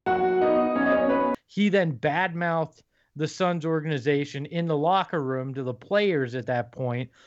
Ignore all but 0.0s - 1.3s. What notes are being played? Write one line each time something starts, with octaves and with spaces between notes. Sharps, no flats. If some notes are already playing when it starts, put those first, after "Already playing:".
F#3 F#4 F#5
B3 D#4 D#5
F#3 C#4 C#5
D#5
C#4 C#5
B3 B4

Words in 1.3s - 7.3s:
He then badmouthed the Suns organization in the locker room to the players at that point,